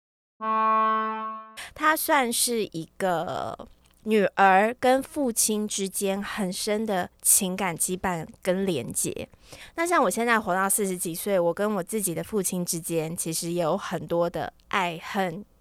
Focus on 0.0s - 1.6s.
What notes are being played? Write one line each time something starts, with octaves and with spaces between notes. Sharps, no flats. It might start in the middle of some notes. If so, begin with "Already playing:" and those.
A3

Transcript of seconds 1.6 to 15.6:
它算是一个。女儿跟父亲之间很深的情感羁绊跟连结。那像我现在活到四十几岁，我跟我自己的父亲之间其实也有很多的爱恨